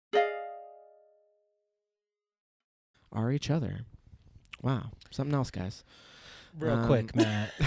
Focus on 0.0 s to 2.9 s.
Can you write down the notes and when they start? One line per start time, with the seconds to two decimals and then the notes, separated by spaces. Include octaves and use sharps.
0.13 G#4 D5 D#5 F5